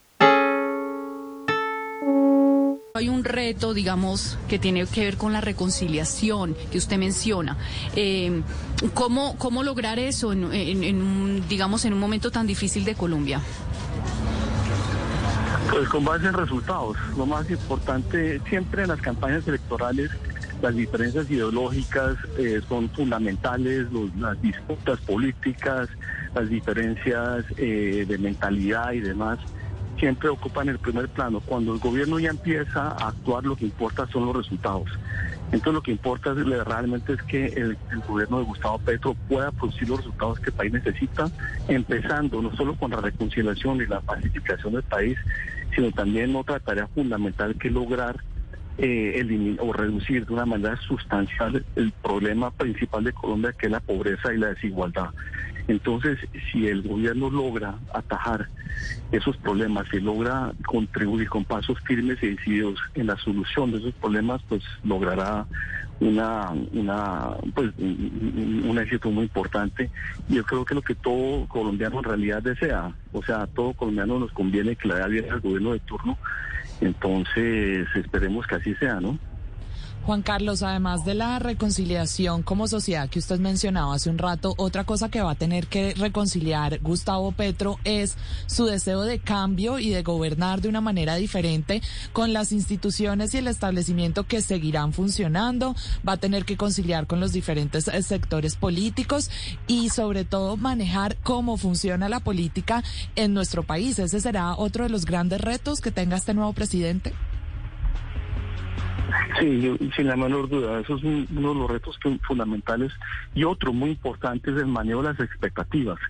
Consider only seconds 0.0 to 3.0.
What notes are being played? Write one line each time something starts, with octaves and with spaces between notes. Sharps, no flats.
C#4 G#4 A4
A4
C#4